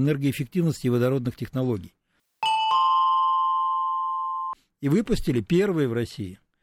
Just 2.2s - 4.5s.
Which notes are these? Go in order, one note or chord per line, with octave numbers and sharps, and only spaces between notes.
A5 F#7
C6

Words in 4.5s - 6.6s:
И выпустили первый в России